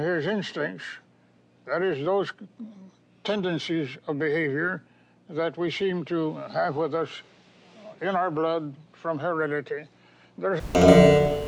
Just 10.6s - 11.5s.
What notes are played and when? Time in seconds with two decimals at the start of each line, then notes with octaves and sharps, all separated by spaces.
10.75 F2
10.82 F#2
10.88 D3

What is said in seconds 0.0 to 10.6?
his instincts, that is, those tendencies of behavior that we seem to have with us in our blood from heredity, There's